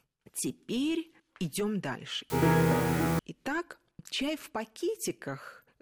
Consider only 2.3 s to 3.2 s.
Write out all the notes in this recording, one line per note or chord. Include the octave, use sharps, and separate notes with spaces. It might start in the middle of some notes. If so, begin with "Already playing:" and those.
Already playing: E2 C3 G#4 A#4
E3 A#4
E2
E3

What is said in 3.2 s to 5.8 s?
Итак, чай в пакетиках